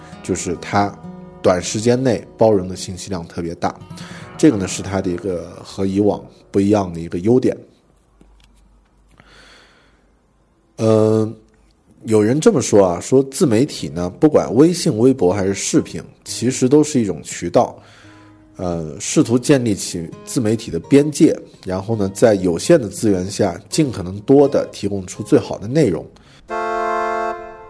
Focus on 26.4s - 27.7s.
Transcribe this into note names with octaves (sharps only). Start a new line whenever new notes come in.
A3 F4 C5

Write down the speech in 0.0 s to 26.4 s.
就是它短时间内包容的信息量特别大。这个呢是它的一个和以往不一样的一个优点。嗯，有人这么说啊，说自媒体呢，不管微信、微博还是视频，其实都是一种渠道。呃，试图建立起自媒体的边界，然后呢，在有限的资源下，尽可能多的提供出最好的内容，